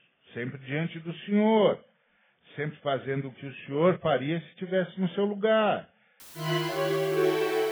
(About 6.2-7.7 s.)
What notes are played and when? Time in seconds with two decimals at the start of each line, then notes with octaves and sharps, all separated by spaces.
6.34 D#3 E4 F4 B5 C6 F#6
6.66 G4 C#5
7.09 E4 F#4 A4 G5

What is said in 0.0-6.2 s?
sempre diante do Senhor, sempre fazendo o que o Senhor faria se estivesse no seu lugar,